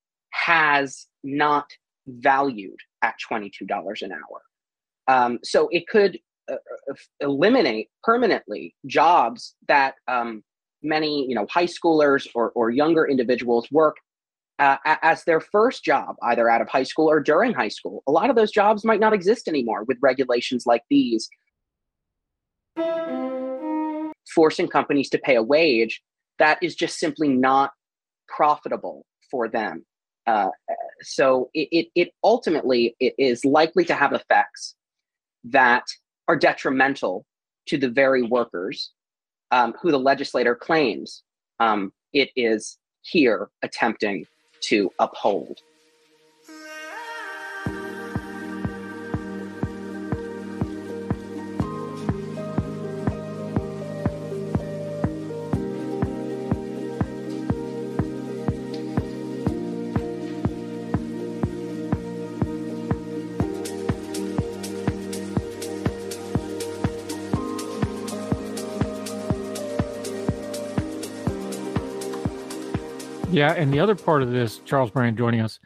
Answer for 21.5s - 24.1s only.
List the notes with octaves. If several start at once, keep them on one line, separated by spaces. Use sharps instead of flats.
E4
C4
D#4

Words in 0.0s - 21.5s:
has not valued at $22 an hour. Um, so it could eliminate permanently jobs that um, many you know high schoolers or, or younger individuals work uh, as their first job either out of high school or during high school. A lot of those jobs might not exist anymore with regulations like these